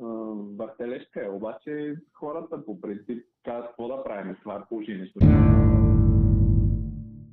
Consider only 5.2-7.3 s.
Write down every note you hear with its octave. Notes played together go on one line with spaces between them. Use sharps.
G1 D#2 A2 D3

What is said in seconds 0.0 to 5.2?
въртележка е. Обаче хората по принцип казват какво да правим с това положението.